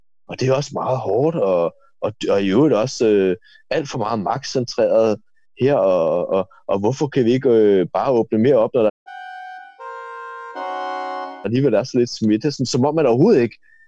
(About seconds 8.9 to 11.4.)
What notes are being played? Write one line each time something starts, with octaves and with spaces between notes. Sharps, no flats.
F#5 G5
A#4 C5
C#4 D#4 F#4 F#5 C6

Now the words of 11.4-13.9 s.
alligevel er så lidt smitte, sådan, som om man overhovedet ikke